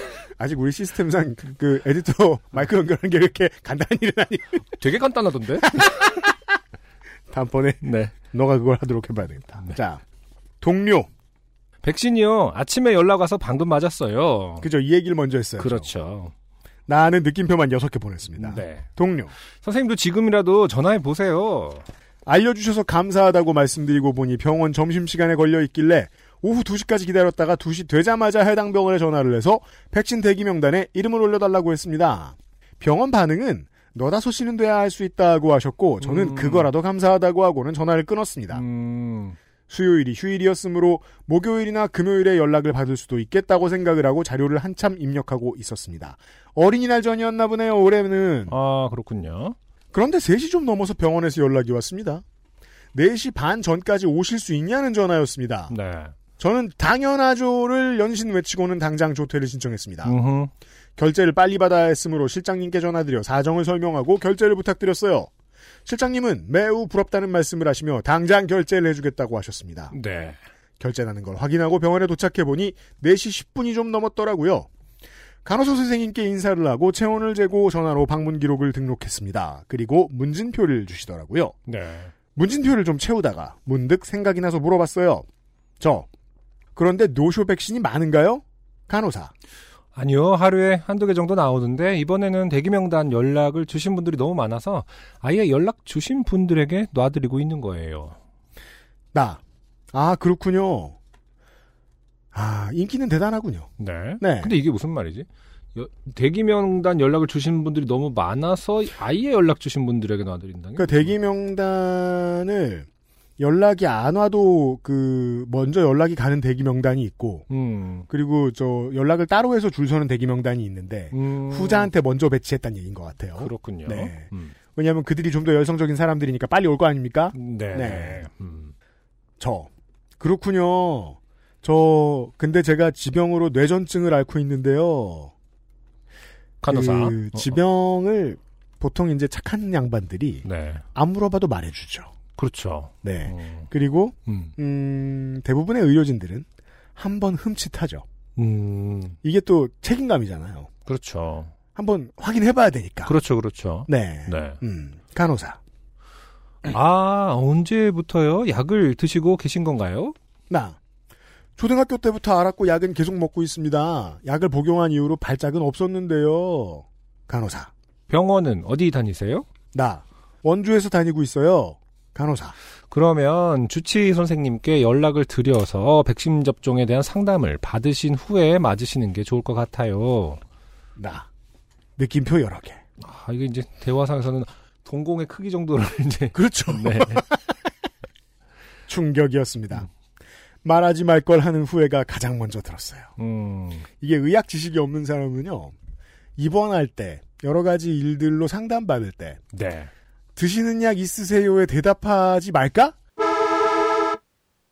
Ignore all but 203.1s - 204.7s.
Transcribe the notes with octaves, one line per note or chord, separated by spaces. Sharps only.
E4 G#4 A4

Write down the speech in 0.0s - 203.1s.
아직 우리 시스템상 그 에디터 마이크 연결하는 게 이렇게 간단한 일은 아니. 되게 간단하던데? 다음번에 네. 너가 그걸 하도록 해봐야 되겠다. 네. 자, 동료. 백신이요. 아침에 연락 와서 방금 맞았어요. 그죠? 이 얘기를 먼저 했어요. 그렇죠. 나는 느낌표만 6개 보냈습니다. 네. 동료. 선생님도 지금이라도 전화해 보세요. 알려주셔서 감사하다고 말씀드리고 보니 병원 점심시간에 걸려 있길래 오후 2시까지 기다렸다가 2시 되자마자 해당 병원에 전화를 해서 백신 대기 명단에 이름을 올려달라고 했습니다. 병원 반응은 너다섯 시는 돼야 할 수 있다고 하셨고 저는 음. 그거라도 감사하다고 하고는 전화를 끊었습니다. 음, 수요일이 휴일이었으므로 목요일이나 금요일에 연락을 받을 수도 있겠다고 생각을 하고 자료를 한참 입력하고 있었습니다. 어린이날 전이었나 보네요, 올해는. 아, 그렇군요. 그런데 3시 좀 넘어서 병원에서 연락이 왔습니다. 4시 반 전까지 오실 수 있냐는 전화였습니다. 네. 저는 당연하죠를 연신 외치고는 당장 조퇴를 신청했습니다. 음흠. 결제를 빨리 받아야 했으므로 실장님께 전화드려 사정을 설명하고 결제를 부탁드렸어요. 실장님은 매우 부럽다는 말씀을 하시며 당장 결제를 해주겠다고 하셨습니다. 네. 결제라는 걸 확인하고 병원에 도착해보니 4시 10분이 좀 넘었더라고요. 간호사 선생님께 인사를 하고 체온을 재고 전화로 방문 기록을 등록했습니다. 그리고 문진표를 주시더라고요. 네. 문진표를 좀 채우다가 문득 생각이 나서 물어봤어요. 저 그런데 노쇼 백신이 많은가요? 간호사. 아니요, 하루에 한두 개 정도 나오는데, 이번에는 대기 명단 연락을 주신 분들이 너무 많아서, 아예 연락 주신 분들에게 놔드리고 있는 거예요. 나. 아 그렇군요. 아 인기는 대단하군요. 네. 네. 근데 이게 무슨 말이지? 여- 대기 명단 연락을 주신 분들이 너무 많아서, 아예 연락 주신 분들에게 놔드린다는 게? 그러니까 대기 명단을 연락이 안 와도 그 먼저 연락이 가는 대기 명단이 있고 음. 그리고 저 연락을 따로 해서 줄 서는 대기 명단이 있는데 음. 후자한테 먼저 배치했다는 얘기인 것 같아요. 그렇군요. 네. 음. 왜냐하면 그들이 좀 더 열성적인 사람들이니까 빨리 올 거 아닙니까? 네. 네. 음. 저 그렇군요. 저 근데 제가 지병으로 뇌전증을 앓고 있는데요. 간호사. 그 어, 지병을 보통 이제 착한 양반들이 어. 네. 안 물어봐도 말해주죠. 그렇죠. 네. 어. 그리고 음. 음, 대부분의 의료진들은 한 번 흠칫하죠. 음. 이게 또 책임감이잖아요. 그렇죠. 한번 확인해봐야 되니까. 그렇죠, 그렇죠. 네. 네. 음, 간호사. 아, 언제부터요? 약을 드시고 계신 건가요? 나. 초등학교 때부터 알았고 약은 계속 먹고 있습니다. 약을 복용한 이후로 발작은 없었는데요. 간호사. 병원은 어디 다니세요? 나. 원주에서 다니고 있어요. 간호사. 그러면 주치 선생님께 연락을 드려서 백신 접종에 대한 상담을 받으신 후에 맞으시는 게 좋을 것 같아요. 나. 느낌표 여러 개. 아, 이게 이제 대화상에서는 동공의 크기 정도를 이제 그렇죠. 네. 충격이었습니다. 말하지 말 걸 하는 후회가 가장 먼저 들었어요. 음. 이게 의학 지식이 없는 사람은요. 입원할 때 여러 가지 일들로 상담받을 때 네. 드시는 약 있으세요에 대답하지 말까